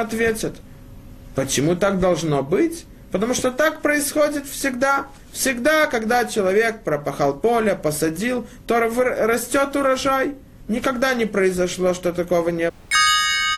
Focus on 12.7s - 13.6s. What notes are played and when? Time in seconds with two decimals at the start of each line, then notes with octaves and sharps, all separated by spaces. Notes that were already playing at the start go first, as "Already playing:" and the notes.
12.91 D#6 G6 G#6 A#6 C#7
13.07 F#7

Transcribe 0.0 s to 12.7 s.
ответят, почему так должно быть? Потому что так происходит всегда. Всегда, когда человек пропахал поле, посадил, то растет урожай. Никогда не произошло, что такого не